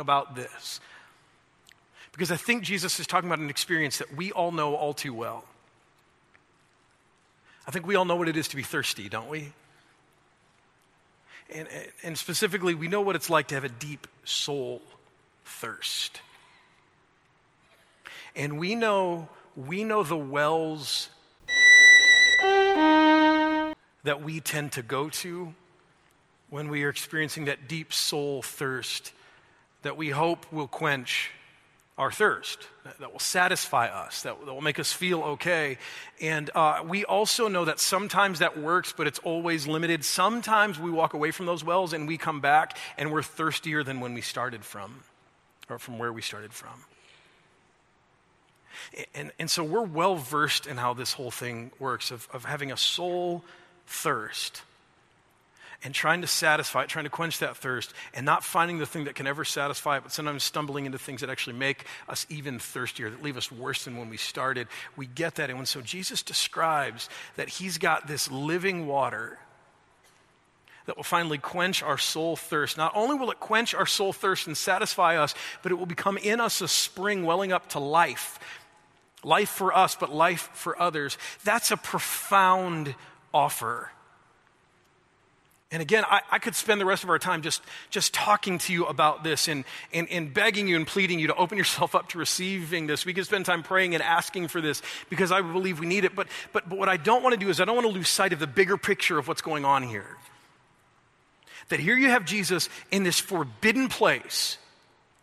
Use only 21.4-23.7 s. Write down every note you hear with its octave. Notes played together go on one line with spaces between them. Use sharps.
B6
G4
D#4